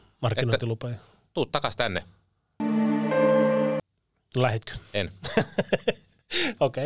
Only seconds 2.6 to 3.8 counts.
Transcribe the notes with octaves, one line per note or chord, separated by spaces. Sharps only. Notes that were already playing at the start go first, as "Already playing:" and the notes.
Already playing: D#3 A3 D4
C5